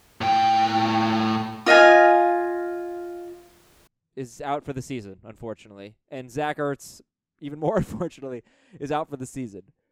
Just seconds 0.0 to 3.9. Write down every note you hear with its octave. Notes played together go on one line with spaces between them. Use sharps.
A2 G5
F4 D#5 F5 G#5